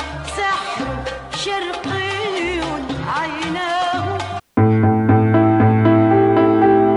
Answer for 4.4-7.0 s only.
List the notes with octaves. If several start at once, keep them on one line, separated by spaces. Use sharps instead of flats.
A2
A2
A2
E4
A2
E4
G4
E4
G4